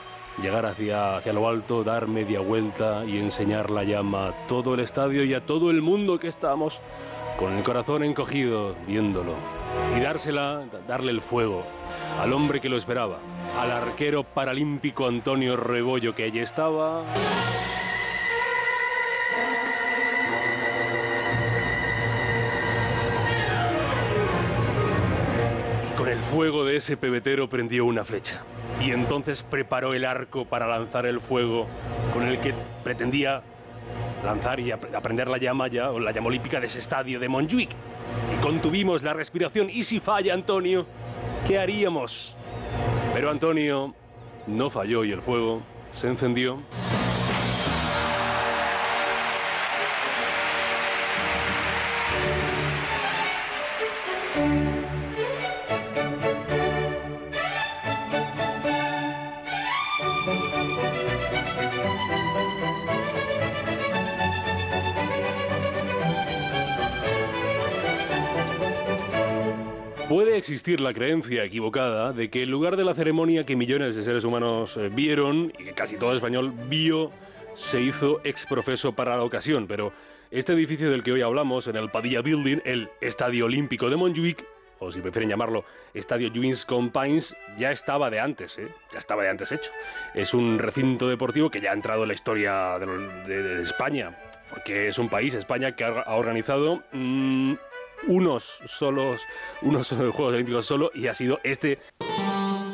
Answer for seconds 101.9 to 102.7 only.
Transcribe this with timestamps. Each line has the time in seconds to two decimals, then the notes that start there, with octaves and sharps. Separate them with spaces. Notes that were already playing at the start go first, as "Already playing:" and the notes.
102.01 A#4
102.10 A4
102.18 G3